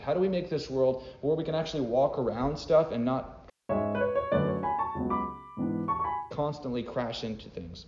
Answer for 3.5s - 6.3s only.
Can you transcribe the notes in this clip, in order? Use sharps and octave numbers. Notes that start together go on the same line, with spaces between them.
G#2 G#3 C#4 C#5 E5
B4
C#5
C#5
F#2 D3 A3 C#4 B4 D5
C#5
G#5 B5
A5 C#6
C#2 C#3 F#3 B3
B5 D6
G#2 E3 B3 D4
A5 C#6
C#6
G#5 B5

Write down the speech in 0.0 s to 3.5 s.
How do we make this world where we can actually walk around stuff and not